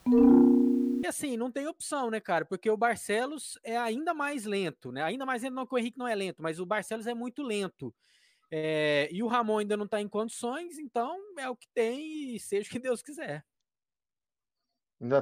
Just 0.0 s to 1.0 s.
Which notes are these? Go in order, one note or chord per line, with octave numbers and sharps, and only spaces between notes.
B3
A#4
C#4
B3
F4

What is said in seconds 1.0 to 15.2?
assim, não tem opção, né, cara? Porque o Barcelos é ainda mais lento, né? Ainda mais lento, não que o Henrique não é lento, mas o Barcelos é muito lento. É, e o Ramon ainda não está em condições, então é o que tem e seja o que Deus quiser. Ainda